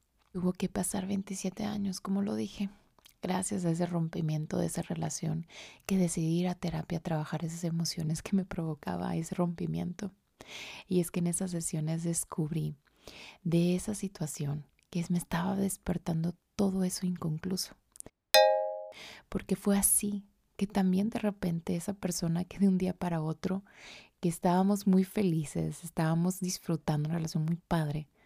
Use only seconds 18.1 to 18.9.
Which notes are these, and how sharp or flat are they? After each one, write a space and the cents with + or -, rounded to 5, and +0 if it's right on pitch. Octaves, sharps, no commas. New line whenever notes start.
C5 +20 D#5 +0 G#5 -10